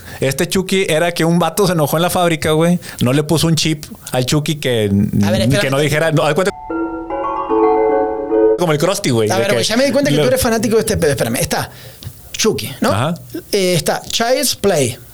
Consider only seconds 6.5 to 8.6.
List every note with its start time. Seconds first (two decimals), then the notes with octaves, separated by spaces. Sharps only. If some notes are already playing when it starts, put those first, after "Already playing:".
Already playing: F#5 A5
6.70 E4 B4
7.10 F#4 C#5 G#5 B5
7.23 A5 C#6
7.36 B5 D6
7.49 C#4 E4 A4 A5 C#6
7.58 G#5
7.63 F#5 A5
7.77 C#5
7.89 D4 G#4 C#5
8.30 E4 A4 C#5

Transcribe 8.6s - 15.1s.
como el Krusty, güey. A ver, güey, ya me di cuenta que lo- tú eres fanático de este pedo. Espérame, está Chucky, ¿no? Ajá. Eh, está Child's Play.